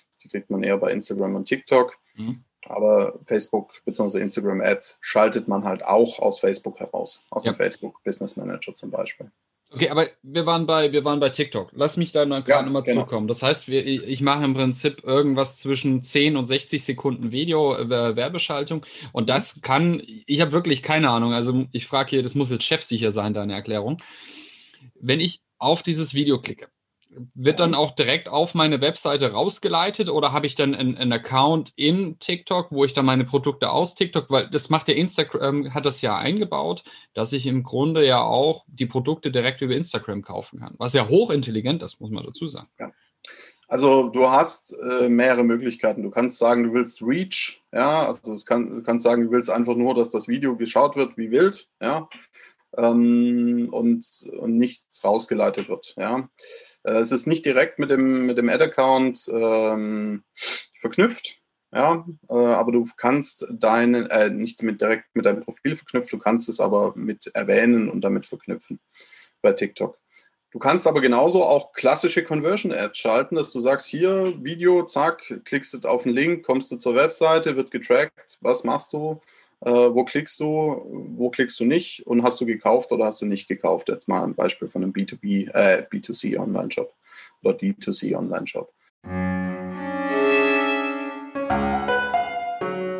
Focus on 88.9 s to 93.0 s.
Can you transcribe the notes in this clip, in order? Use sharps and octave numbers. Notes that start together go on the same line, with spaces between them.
F#2
C#4 D4
G#4 E5
C#4
C#2
F#5
B4
F5
F#3